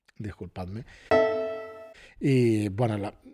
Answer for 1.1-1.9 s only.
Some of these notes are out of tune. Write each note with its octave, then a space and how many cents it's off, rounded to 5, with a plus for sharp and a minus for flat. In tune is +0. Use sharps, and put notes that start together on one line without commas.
A4 +5 E5 -15